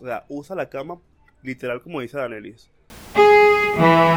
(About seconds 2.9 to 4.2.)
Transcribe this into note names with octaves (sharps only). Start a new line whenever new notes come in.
G#4
E3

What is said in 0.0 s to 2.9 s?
O sea, usa la cama literal como dice Danelis,